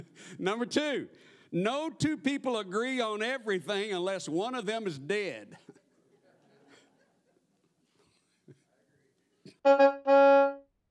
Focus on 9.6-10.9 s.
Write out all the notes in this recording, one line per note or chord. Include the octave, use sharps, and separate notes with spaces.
C#4
C#4
C#4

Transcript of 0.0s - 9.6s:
Number two, no two people agree on everything unless one of them is dead.